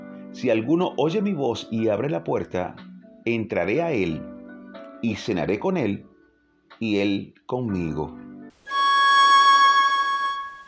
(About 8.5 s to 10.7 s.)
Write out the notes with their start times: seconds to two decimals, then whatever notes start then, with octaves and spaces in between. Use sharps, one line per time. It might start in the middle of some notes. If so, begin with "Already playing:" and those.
8.71 C#6 G#6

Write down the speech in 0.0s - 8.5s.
Si alguno oye mi voz y abre la puerta, entraré a él y cenaré con él y él conmigo.